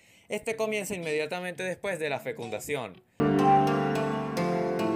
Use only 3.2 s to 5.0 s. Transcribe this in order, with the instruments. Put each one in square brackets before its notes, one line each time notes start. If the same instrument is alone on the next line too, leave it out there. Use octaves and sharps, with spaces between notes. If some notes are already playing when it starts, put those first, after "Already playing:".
Already playing: [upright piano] D2 D3 G3 [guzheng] A#3
[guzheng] C4
A#3
A3
F3
[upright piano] A2 [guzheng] A3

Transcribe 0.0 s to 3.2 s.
Este comienza inmediatamente después de la fecundación.